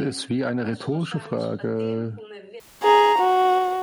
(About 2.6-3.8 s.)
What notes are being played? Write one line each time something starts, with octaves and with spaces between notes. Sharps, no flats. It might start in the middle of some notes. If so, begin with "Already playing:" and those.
G#4 A#5
F#4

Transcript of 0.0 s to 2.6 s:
ist wie eine rhetorische Frage,